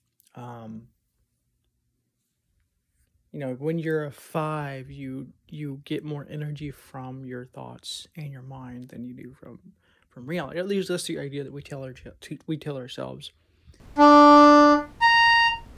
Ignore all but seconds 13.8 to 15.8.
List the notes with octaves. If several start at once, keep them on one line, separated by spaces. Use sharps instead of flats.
D4
A#5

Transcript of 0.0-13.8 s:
Um, you know, when you're a five, you you get more energy from your thoughts and your mind than you do from from reality. At least that's the idea that we tell our we tell ourselves.